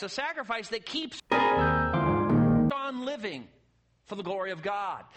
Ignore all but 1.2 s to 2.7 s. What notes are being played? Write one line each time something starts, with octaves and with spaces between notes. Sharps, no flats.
C4 G#4 A#4 D5 G#5 B5
D#2 E6 G6
E2 D3 F3 G#3 F5 C6 D6
G#2 F4 D5 G#5
A#1 D#2 D#3 G#3 A#3